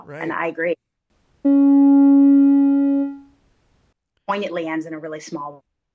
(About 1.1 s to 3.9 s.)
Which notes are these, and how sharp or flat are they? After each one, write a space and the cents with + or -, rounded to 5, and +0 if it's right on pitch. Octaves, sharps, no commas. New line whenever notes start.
C#4 +10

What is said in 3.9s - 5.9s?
Poignantly ends in a really small